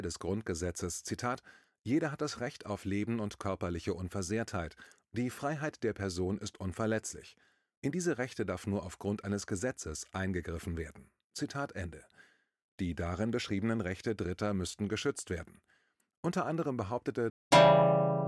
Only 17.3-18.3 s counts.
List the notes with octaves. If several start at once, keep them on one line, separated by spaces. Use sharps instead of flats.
C#3 E3 G3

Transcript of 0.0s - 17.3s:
des Grundgesetzes, Zitat, jeder hat das Recht auf Leben und körperliche Unversehrtheit. Die Freiheit der Person ist unverletzlich. In diese Rechte darf nur aufgrund eines Gesetzes eingegriffen werden. Zitat Ende. Die darin beschriebenen Rechte Dritter müssten geschützt werden. Unter anderem behauptete